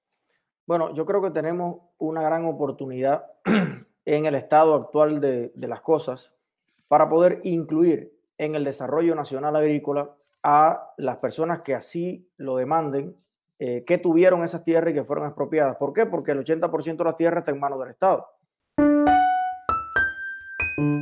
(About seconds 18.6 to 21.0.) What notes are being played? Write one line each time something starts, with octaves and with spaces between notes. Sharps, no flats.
D4
F#5
E6
G6
D#7
D3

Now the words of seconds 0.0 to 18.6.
Bueno, yo creo que tenemos una gran oportunidad en el estado actual de, las cosas para poder incluir en el desarrollo nacional agrícola a las personas que así lo demanden, eh, que tuvieron esas tierras y que fueron expropiadas. ¿Por qué? Porque el 80% de las tierras está en manos del Estado.